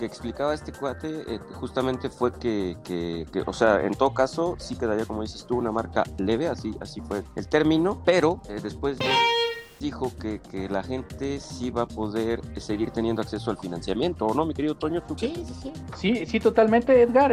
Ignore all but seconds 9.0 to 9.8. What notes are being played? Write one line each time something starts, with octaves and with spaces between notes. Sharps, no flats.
C5
G4
A#4